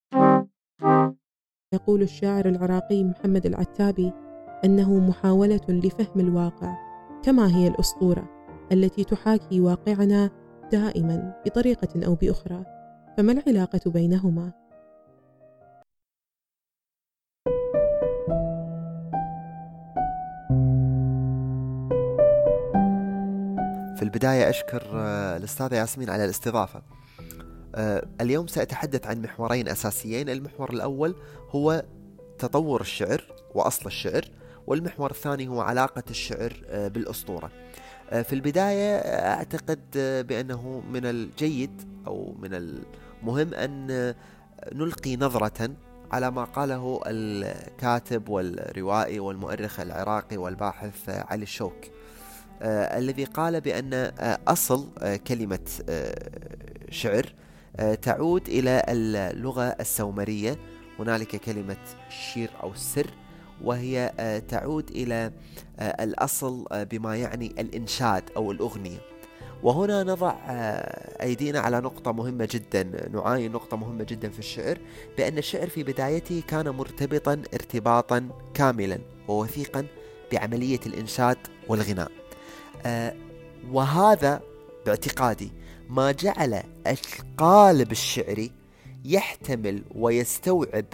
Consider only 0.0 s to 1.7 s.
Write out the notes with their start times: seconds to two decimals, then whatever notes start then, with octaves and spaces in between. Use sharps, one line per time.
0.13 D#3 G3 C4
0.81 D#3 C4 D#4 G4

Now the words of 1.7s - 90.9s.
يقول الشاعر العراقي محمد العتابي أنه محاولة لفهم الواقع. كما هي الأسطورة التي تحاكي واقعنا دائما بطريقة أو بأخرى. فما العلاقة بينهما؟ في البداية أشكر آه، الأستاذة ياسمين على الاستضافة. آه، اليوم سأتحدث عن محورين أساسيين. المحور الأول هو تطور الشعر وأصل الشعر والمحور الثاني هو علاقة الشعر آه، بالأسطورة. في البداية أعتقد بأنه من الجيد أو من المهم أن نلقي نظرة على ما قاله الكاتب والروائي والمؤرخ العراقي والباحث علي الشوك آه الذي قال بأن آه أصل آه كلمة آه شعر آه تعود إلى اللغة السومرية. هنالك كلمة شير أو السر وهي آه تعود إلى آه الأصل آه بما يعني الإنشاد أو الأغنية. وهنا نضع أيدينا على نقطة مهمة جدا نعاين نقطة مهمة جدا في الشعر بأن الشعر في بدايته كان مرتبطا ارتباطا كاملا ووثيقا بعملية الإنشاد والغناء. وهذا باعتقادي ما جعل القالب الشعري يحتمل ويستوعب